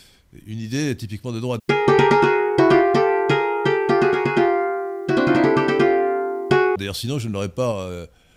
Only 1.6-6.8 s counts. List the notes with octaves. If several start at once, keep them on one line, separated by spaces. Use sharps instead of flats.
G#4 A#4
G4 A4
G#4 A#4
G#4 A#4
F#4 G#4
E4 F#4
F4 G4
G4 A4
G#4 A#4
G4 A4
F4 G4
F#4 G#4
G#4 A#4
F#4 G#4
F4 G4
E4 F#4
C4 D4
D#4 F4
D4 E4
G4 A4
G4 A4
G4 A4
F4 G4
F#4 G#4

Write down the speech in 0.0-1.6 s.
une, idée typiquement de droite.